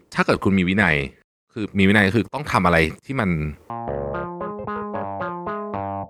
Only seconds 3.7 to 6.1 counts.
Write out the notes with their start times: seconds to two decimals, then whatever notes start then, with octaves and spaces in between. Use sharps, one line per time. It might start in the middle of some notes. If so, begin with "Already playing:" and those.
Already playing: A#2
3.88 C#2
4.14 F3
4.41 G#3 C#5
4.59 C5
4.67 G#3
4.76 A#4
4.94 G2 C#5
5.20 F3 C#5
5.46 G#3 E5
5.74 G2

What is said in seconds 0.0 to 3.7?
ถ้าเกิดคุณมีวินัยคือมีวินัยคือต้องทำอะไรที่มัน